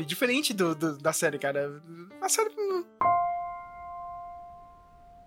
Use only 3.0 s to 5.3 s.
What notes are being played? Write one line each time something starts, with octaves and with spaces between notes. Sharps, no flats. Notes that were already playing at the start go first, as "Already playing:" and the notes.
F5 C6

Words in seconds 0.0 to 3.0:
Diferente do, do da série, cara. A série